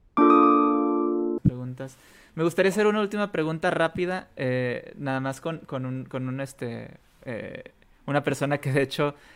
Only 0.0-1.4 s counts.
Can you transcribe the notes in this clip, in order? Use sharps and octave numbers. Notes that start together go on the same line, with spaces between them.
A#3 D4 F4 A4 D6
D#6
D6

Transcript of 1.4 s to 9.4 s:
preguntas. Me gustaría hacer una última pregunta rápida, eh, nada más con, con, un, con un, este, eh, una persona que de hecho